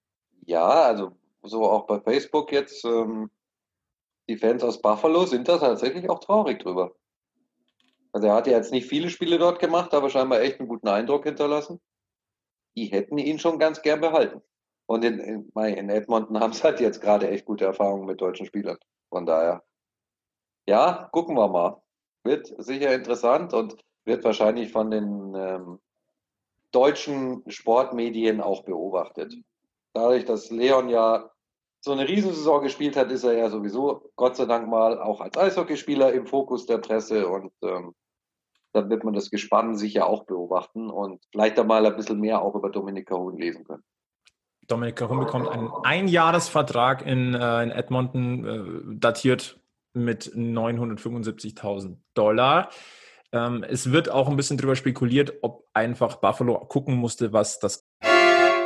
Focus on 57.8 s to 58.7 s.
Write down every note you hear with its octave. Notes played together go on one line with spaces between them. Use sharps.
F4 G4 C#5 E5 F5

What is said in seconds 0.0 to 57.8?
Ja, also so auch bei Facebook jetzt, ähm, die Fans aus Buffalo sind da tatsächlich auch traurig drüber. Also er hat ja jetzt nicht viele Spiele dort gemacht, aber scheinbar echt einen guten Eindruck hinterlassen. Die hätten ihn schon ganz gern behalten. Und in, in, in Edmonton haben sie halt jetzt gerade echt gute Erfahrungen mit deutschen Spielern. Von daher, ja, gucken wir mal. Wird sicher interessant und wird wahrscheinlich von den ähm, deutschen Sportmedien auch beobachtet. Dadurch, dass Leon ja so eine Riesensaison gespielt hat, ist er ja sowieso Gott sei Dank mal auch als Eishockeyspieler im Fokus der Presse und ähm, dann wird man das Gespann sicher auch beobachten und vielleicht einmal ein bisschen mehr auch über Dominik Cahun lesen können. Dominik Cahun bekommt einen Einjahresvertrag in, äh, in Edmonton, äh, datiert mit 975.000 Dollar. Ähm, es wird auch ein bisschen drüber spekuliert, ob einfach Buffalo gucken musste, was das